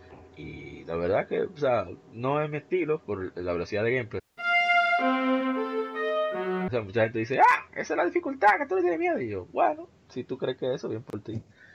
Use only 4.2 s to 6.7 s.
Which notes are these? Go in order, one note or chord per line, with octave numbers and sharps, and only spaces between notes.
F5
C4
A4
D#5
F#3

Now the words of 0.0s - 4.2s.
Y la verdad que, o sea, no es mi estilo por la velocidad de gameplay.